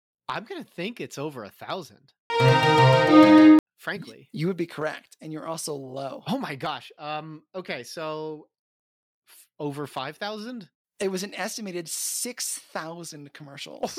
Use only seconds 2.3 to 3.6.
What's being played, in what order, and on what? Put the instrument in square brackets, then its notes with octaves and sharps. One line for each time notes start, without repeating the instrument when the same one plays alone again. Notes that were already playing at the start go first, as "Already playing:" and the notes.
Already playing: [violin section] A#4
[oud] C3
D#3
D#3
C3
D#3
[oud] F3 [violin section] D#4
[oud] G#3
G#3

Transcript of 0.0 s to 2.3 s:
I'm gonna think it's over a thousand.